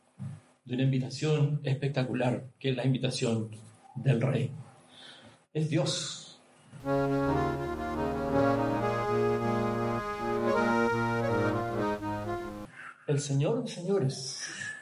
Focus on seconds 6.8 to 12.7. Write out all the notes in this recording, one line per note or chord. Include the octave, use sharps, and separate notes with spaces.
C#3 C#4
C#4
D#2
D#4
F4
D#2 F4
F4
C#3 D#4
C#4
A#2 C#4
D#4
G#3
G#4
A#2
G#3
G#3
A#2
C#5
A#2 A#4
A#2
C#5
G#2 A#4
D#4
F4
G#2
D#4
G#2 D#4
F4
G#2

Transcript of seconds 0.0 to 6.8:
de una invitación espectacular, que es la invitación del Rey. Es Dios,